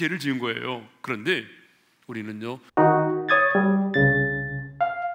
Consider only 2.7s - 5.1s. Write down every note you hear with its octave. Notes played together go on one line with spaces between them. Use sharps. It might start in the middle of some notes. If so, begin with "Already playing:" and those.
D#3 D#4 F#4
C#5 D#6 G#6 A6
G3
C2 C#3 A6
F5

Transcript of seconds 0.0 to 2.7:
죄를 지은 거예요. 그런데 우리는요,